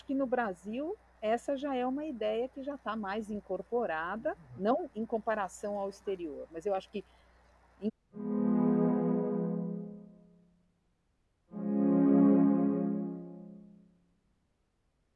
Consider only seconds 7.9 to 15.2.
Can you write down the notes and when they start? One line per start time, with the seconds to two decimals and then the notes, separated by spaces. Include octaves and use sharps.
8.13 F3 G#3 B3
11.52 F3 G#3 C#4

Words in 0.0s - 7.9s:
que no Brasil essa já é uma ideia que já está mais incorporada, não em comparação ao exterior, mas eu acho que em